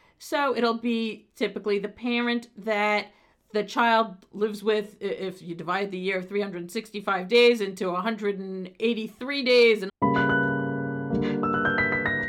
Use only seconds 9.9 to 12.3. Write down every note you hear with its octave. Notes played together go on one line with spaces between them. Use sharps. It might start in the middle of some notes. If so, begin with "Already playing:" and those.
C#3 G3 A#3 B5
F#6
F#6
D3 G3 A#3
E6
F#6
G6
B6
B6
A#6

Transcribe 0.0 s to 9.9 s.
so it'll be typically the parent that the child lives with if you divide the year 365 days into 183 days and